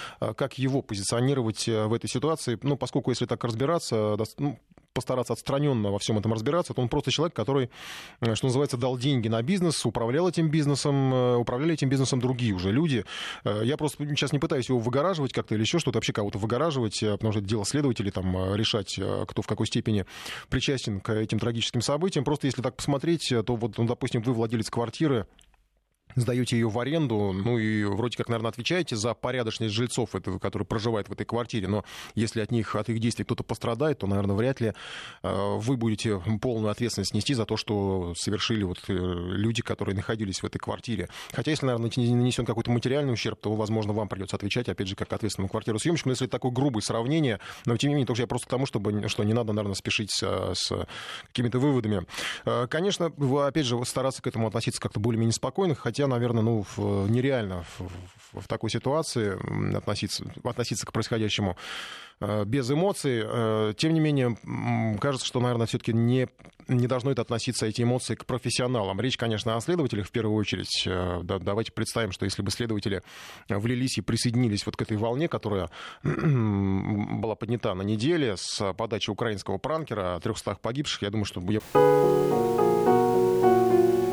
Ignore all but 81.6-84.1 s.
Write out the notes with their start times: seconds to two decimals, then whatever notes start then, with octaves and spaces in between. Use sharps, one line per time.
81.75 D3 G#4 B4
82.03 F#3
82.30 A#2 F#4 A#4
82.58 F3 F4 G#4
82.86 B2 F#4 A#4
83.14 F#3
83.42 A#2 F#4
83.70 F#3 F4